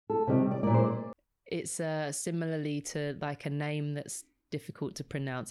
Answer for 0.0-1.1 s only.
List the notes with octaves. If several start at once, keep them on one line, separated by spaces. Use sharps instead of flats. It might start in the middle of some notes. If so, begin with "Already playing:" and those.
A4
C3 D#3 G3
D5
A#2 G3 A#3 D5
C5
D5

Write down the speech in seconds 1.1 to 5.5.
it's uh, similarly to like a name that's difficult to pronounce.